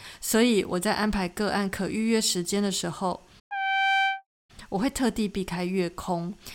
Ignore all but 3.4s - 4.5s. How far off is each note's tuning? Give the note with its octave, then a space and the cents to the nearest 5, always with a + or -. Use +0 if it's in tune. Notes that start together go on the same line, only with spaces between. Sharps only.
G5 -15